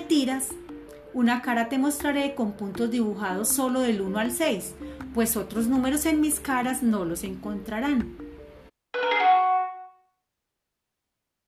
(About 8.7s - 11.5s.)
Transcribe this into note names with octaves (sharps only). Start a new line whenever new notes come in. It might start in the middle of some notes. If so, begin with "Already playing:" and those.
B4
A#4
G#4
F#4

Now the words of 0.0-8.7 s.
tiras, una cara te mostraré con puntos dibujados solo del 1 al 6, pues otros números en mis caras no los encontrarán.